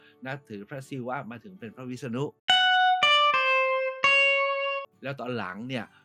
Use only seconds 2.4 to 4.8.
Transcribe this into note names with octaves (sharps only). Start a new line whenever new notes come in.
F#5
D5
C5
C#5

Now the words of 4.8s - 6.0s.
แล้วตอนหลังเนี่ย